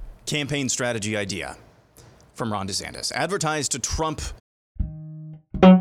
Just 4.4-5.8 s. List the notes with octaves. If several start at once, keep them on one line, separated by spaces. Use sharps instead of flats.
D#3
D#3
F#3